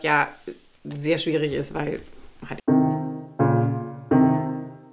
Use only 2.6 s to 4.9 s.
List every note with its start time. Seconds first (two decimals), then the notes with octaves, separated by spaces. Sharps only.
2.68 C3 D#3
3.39 A#2 C#3
4.11 C3 D#3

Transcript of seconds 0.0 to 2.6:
ja sehr schwierig ist, weil hat